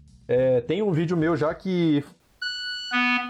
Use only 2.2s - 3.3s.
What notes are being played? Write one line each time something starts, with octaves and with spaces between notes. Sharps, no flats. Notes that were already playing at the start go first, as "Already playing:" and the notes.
F#6
B3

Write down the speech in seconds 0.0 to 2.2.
É, tem um vídeo meu já que